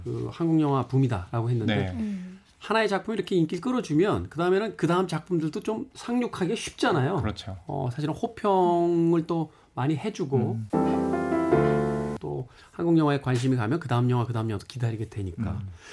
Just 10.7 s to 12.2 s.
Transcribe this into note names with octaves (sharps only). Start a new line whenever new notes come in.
F2 E3 G3 C4 A4
G4
F4
E4
D2 D3 F3 A3 F4